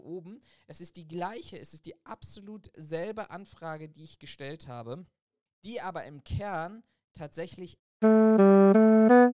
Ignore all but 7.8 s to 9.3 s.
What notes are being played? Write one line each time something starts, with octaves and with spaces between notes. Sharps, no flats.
A3
G3
A3
B3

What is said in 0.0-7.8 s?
oben, es ist die gleiche, es ist die absolut selbe Anfrage, die ich gestellt habe, die aber im Kern tatsächlich